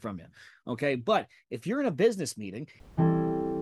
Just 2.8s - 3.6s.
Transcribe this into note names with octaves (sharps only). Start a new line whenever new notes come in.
E3 G3 C4 E4 A4